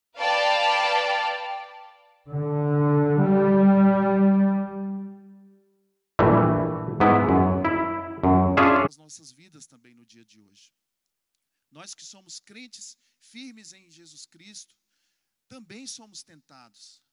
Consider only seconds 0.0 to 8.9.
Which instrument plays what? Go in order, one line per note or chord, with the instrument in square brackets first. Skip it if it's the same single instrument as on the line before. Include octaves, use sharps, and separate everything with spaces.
[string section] B4 D5 F5 G5 A5
[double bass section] D3
G3
[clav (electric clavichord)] A#1 E3 G3 A3
G#2 B3 E4
F#2
E4
F#2
C#4 D4 F4 G#4 E5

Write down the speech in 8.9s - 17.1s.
as nossas vidas também no dia de hoje. Nós que somos crentes firmes em Jesus Cristo, também somos tentados